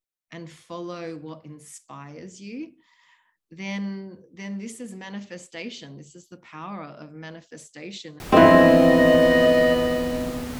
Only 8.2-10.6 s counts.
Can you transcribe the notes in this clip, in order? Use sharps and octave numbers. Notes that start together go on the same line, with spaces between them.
G1 F2 E3 B3 C4 F4 D#5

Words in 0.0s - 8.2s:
and follow what inspires you then then this is manifestation. This is the power of manifestation.